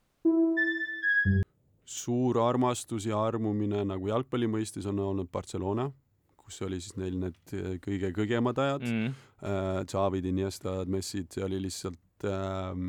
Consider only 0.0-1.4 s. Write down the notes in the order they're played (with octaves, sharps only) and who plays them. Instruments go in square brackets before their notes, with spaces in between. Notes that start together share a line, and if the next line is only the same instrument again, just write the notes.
[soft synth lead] E4
A6
G#6
G2